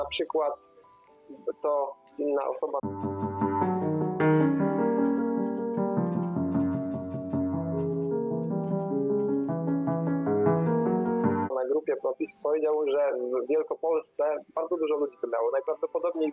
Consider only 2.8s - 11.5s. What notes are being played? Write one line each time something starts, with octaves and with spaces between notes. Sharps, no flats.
G2
G2
G2
G2
F#3
D#3
F#3
D#3
C#4
G3
A#3
C#4
A#3
G3
A#3
G3
F3
F3
F#2
F#2
F#2
F#2
F#2
F#2
E3
C#3
C#3
A#3
E3
G3
G3
C#3
G#3
C#4
E3
C#4
E3
C#4
G#2
E3
A#3
F#3
A#3
G2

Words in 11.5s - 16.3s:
na grupie Propis powiedział, że w Wielkopolsce bardzo dużo ludzi to miało. Najprawdopodobniej